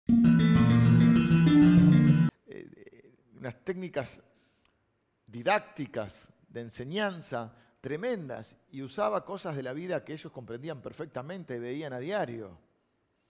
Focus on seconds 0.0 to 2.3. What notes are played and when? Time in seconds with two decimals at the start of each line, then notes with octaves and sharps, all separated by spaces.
0.09 A#3
0.24 E3
0.39 A3
0.55 A#2
0.70 A#3
0.85 E3
1.00 A#3
1.15 E3
1.30 E3
1.46 D4
1.61 F3
1.77 D3
1.92 A#3
2.07 E3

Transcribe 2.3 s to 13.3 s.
eh, unas técnicas didácticas, de enseñanza tremendas y usaba cosas de la vida que ellos comprendían perfectamente y veían a diario.